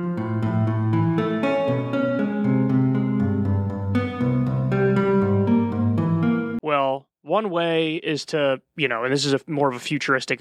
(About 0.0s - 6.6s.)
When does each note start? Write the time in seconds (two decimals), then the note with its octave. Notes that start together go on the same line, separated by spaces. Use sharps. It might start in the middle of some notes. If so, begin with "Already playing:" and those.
Already playing: F3
0.17 A2
0.42 A2
0.67 A2
0.93 E3
1.18 A3
1.43 C#4
1.68 B2
1.93 C#4
2.19 G#3
2.44 C3
2.69 C3
2.95 G#3
3.20 G2
3.45 G2
3.70 G2
3.95 B3
4.21 C2
4.47 C2
4.72 G3
4.96 G3
5.21 G#2
5.47 A#3
5.72 G#2
5.98 E3
6.23 A#3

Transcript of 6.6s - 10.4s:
Well, one way is to, you know, and this is a, more of a futuristic